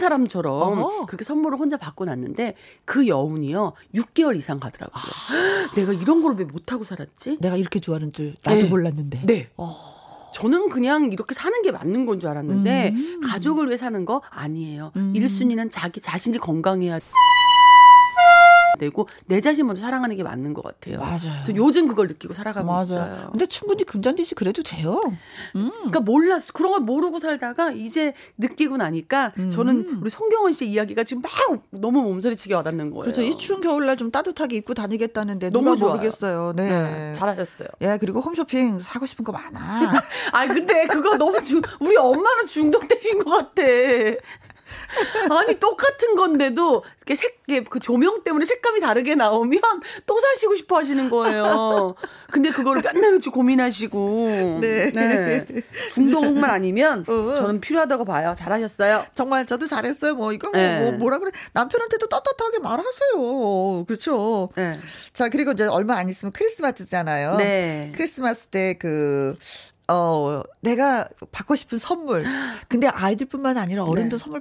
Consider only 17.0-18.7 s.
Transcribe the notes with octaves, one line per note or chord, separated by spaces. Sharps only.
B5
F5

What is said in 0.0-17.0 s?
사람처럼 어허. 그렇게 선물을 혼자 받고 났는데 그 여운이요 6개월 이상 가더라고요. 아. 내가 이런 걸왜 못하고 살았지? 내가 이렇게 좋아하는 줄 나도 네. 몰랐는데. 네. 어. 저는 그냥 이렇게 사는 게 맞는 건줄 알았는데 음. 가족을 위해 사는 거 아니에요. 음. 1순위는 자기 자신이 건강해야